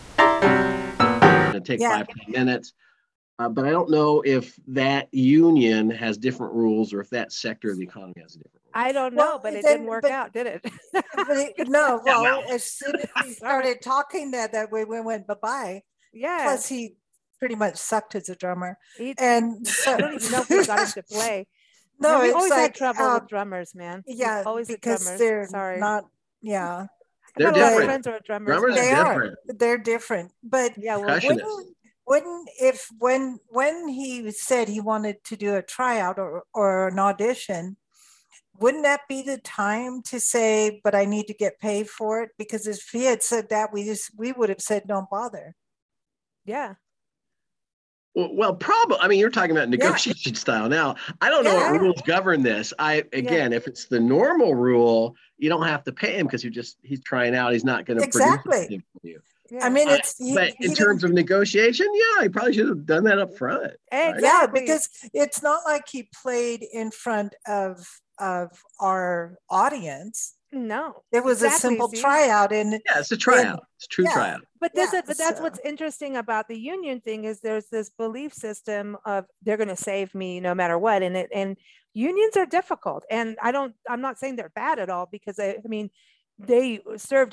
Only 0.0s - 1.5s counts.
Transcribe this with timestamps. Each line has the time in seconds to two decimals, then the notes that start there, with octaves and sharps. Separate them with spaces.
0.18 E4 D5 A#5 C6 D6
0.42 C3 F#3 G3
1.00 A#2 B3 E6
1.22 G#1 D#3 F3 F#3 B3 G4